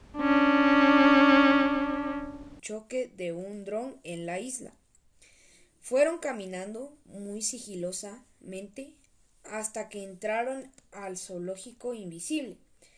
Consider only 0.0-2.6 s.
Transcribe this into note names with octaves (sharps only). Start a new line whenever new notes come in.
C#4 D4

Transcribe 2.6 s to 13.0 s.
choque de un dron en la isla. Fueron caminando muy sigilosamente hasta que entraron al zoológico invisible